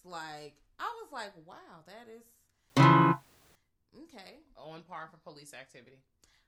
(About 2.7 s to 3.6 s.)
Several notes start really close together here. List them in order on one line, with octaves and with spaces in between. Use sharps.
C#3 E3 F3